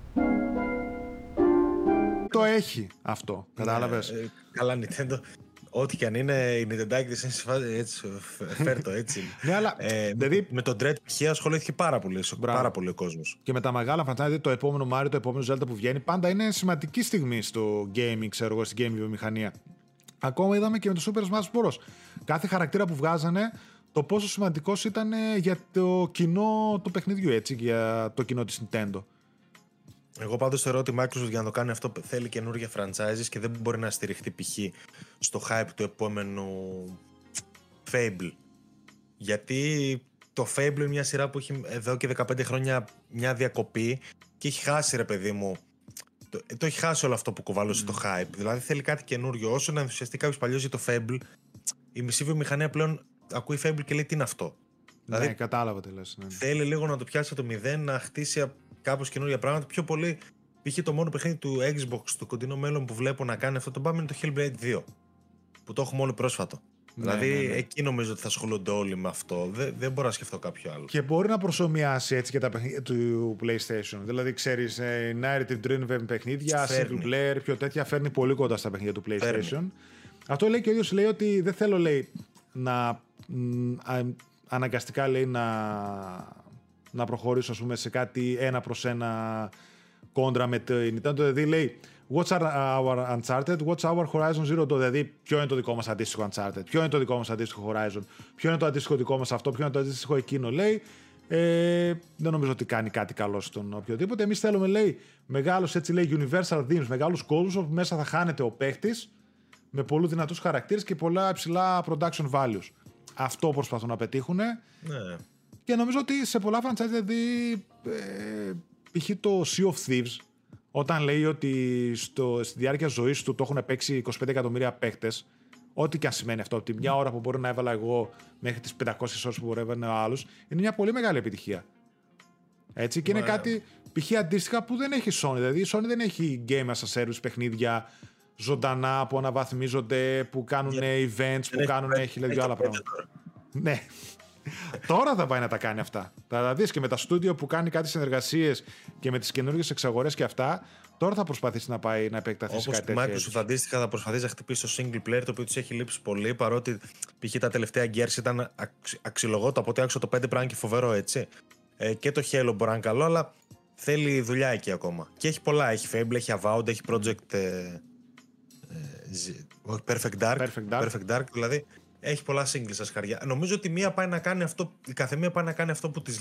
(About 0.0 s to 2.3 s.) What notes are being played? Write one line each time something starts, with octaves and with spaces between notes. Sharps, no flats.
G#3 B3 C#4 D#4 F5
B4 F5
D4 F4 G4 D5
G#3 E4 G4 F5 G5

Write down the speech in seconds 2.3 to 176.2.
το έχει αυτό. Κατάλαβες; Ναι, ε, καλά, Nintendo. Ό,τι και αν είναι, η Nintendo είναι έτσι. Φέρ το έτσι. ναι, αλλά. Ε, δηλαδή... Με τον Dread π.χ. ασχολήθηκε πάρα πολύ, πάρα πολύ ο κόσμος. Και με τα μεγάλα franchise, δηλαδή το επόμενο Mario, το επόμενο Zelda που βγαίνει, πάντα είναι σημαντική στιγμή στο gaming, ξέρω εγώ, στην gaming βιομηχανία. Ακόμα είδαμε και με το Super Smash Bros. Κάθε χαρακτήρα που βγάζανε το πόσο σημαντικός ήταν για το κοινό του παιχνιδιού, έτσι, για το κοινό της Nintendo. Εγώ πάντως θεωρώ ότι η Microsoft για να το κάνει αυτό θέλει καινούργια franchises και δεν μπορεί να στηριχτεί π.χ. στο hype του επόμενου Fable. Γιατί το Fable είναι μια σειρά που έχει εδώ και 15 χρόνια μια διακοπή και έχει χάσει ρε παιδί μου το, το έχει χάσει όλο αυτό που κουβαλούσε το hype. Δηλαδή θέλει κάτι καινούριο. Όσο να ενθουσιαστεί κάποιος παλιός για το Fable, η μισή βιομηχανία πλέον ακούει Fable και λέει τι είναι αυτό; Ναι, δηλαδή, κατάλαβα τι λες. Ναι. Θέλει λίγο να το πιάσει από το μηδέν, να χτίσει κάπως καινούργια πράγματα. Πιο πολύ π.χ. το μόνο παιχνίδι του Xbox στο κοντινό μέλλον που βλέπω να κάνει αυτό το πάμε είναι το Hellblade 2. Που το έχουμε όλοι πρόσφατο. Ναι, δηλαδή ναι, ναι. εκεί νομίζω ότι θα ασχολούνται όλοι με αυτό. Δεν, δεν μπορώ να σκεφτώ κάποιο άλλο. Και μπορεί να προσωμιάσει έτσι και τα παιχνίδια του PlayStation. Δηλαδή, ξέρεις, ε, narrative driven παιχνίδια, single player, πιο τέτοια φέρνει πολύ κοντά στα παιχνίδια του PlayStation. Φέρνει. Αυτό λέει και ο ίδιος λέει ότι δεν θέλω λέει, να αναγκαστικά λέει να, να προχωρήσω ας πούμε, σε κάτι ένα προς ένα κόντρα με το Nintendo. Δηλαδή λέει What's our Uncharted, What's our Horizon Zero Dawn; Δηλαδή, ποιο είναι το δικό μας αντίστοιχο Uncharted, ποιο είναι το δικό μας αντίστοιχο Horizon, ποιο είναι το αντίστοιχο δικό μας αυτό, ποιο είναι το αντίστοιχο εκείνο; Λέει, ε, δεν νομίζω ότι κάνει κάτι καλό στον οποιοδήποτε. Εμείς θέλουμε, λέει, μεγάλου έτσι λέει universal themes, μεγάλους κόσμους όπου μέσα θα χάνεται ο παίχτης με πολλούς δυνατούς χαρακτήρες και πολλά υψηλά production values. Αυτό προσπαθούν να πετύχουν. Ναι. Και νομίζω ότι σε πολλά franchise, δηλαδή, ε, π.χ. το Sea of Thieves, όταν λέει ότι στο, στη διάρκεια ζωής του το έχουν παίξει 25 εκατομμύρια παίχτε, ό,τι και αν σημαίνει αυτό, από τη μια ώρα που μπορεί να έβαλα εγώ μέχρι τις 500 ώρες που μπορεί να έβαλε ο άλλο, είναι μια πολύ μεγάλη επιτυχία. Έτσι, και είναι κάτι π.χ. αντίστοιχα που δεν έχει η Sony. Δηλαδή η Sony δεν έχει game as a service παιχνίδια ζωντανά που αναβαθμίζονται, που κάνουν events, που κάνουν χιλιάδε άλλα πράγματα. Ναι. Τώρα θα πάει να τα κάνει αυτά. Θα δεις και με τα στούντιο που κάνει κάτι συνεργασίες και με τις καινούργιες εξαγορές και αυτά. Τώρα θα προσπαθήσει να πάει να επεκταθεί σε κάτι τέτοιο. Όπως η Microsoft αντίστοιχα θα προσπαθήσει να χτυπήσει το single player το οποίο του έχει λείψει πολύ παρότι π.χ. τα τελευταία Gears ήταν αξιολογό. Το από ό,τι άκουσα το 5 πρέπει να είναι και φοβερό έτσι. Ε, και το Halo μπορεί να είναι καλό αλλά θέλει δουλειά εκεί ακόμα. Και έχει πολλά. Έχει Fable, έχει Avowed, έχει Project. Ε, ε, Perfect Dark. Perfect Dark. Perfect Dark δηλαδή έχει πολλά singles στα σκαριά. Νομίζω ότι μία πάει να κάνει αυτό, η καθεμία πάει να κάνει αυτό που της